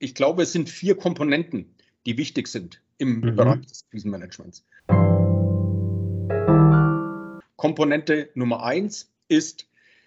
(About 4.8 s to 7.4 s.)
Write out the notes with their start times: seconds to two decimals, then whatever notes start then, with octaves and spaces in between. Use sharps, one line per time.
4.89 G2 C3 E3 F3 C6 C7
6.30 G#4 A#4 C#5 E5
6.47 C2 D#3 E4 A5 D6 E6
6.71 C#6 D6 F6 F#6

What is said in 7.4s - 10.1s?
Komponente Nummer eins ist